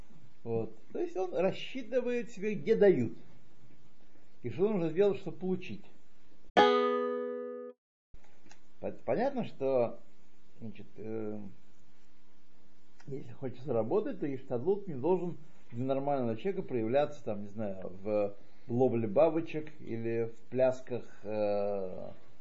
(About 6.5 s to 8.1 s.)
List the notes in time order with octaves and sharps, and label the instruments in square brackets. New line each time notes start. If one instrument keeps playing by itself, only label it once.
[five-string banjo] B3 G#4